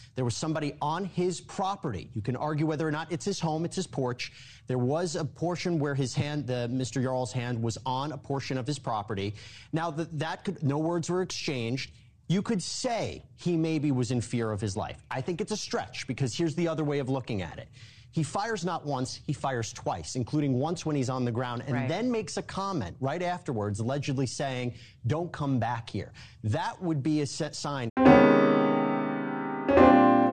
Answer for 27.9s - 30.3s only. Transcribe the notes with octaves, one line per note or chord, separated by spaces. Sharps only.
C4
C3 D#3 G#3 B3 C#4
C#4
A#2 G3 C4 D4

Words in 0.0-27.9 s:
There was somebody on his property. You can argue whether or not it's his home, it's his porch. There was a portion where his hand, the Mr. Yarl's hand, was on a portion of his property. Now that that could, no words were exchanged. You could say he maybe was in fear of his life. I think it's a stretch because here's the other way of looking at it. He fires not once, he fires twice, including once when he's on the ground, and right. then makes a comment right afterwards, allegedly saying, Don't come back here. That would be a set sign.